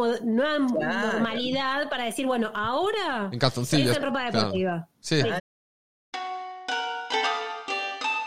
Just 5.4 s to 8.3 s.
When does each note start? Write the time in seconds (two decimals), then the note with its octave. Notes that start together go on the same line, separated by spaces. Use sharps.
6.14 F#4
6.68 A#4 F#5
7.10 A4 G5 B5
7.23 F5 D6 D#6
7.68 G4 D5
8.01 A5 D#6